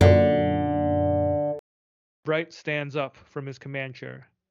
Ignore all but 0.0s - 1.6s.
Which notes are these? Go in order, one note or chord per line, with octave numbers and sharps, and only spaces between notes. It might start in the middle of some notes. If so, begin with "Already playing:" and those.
F#2 A#2 D3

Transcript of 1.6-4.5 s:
Bright stands up from his command chair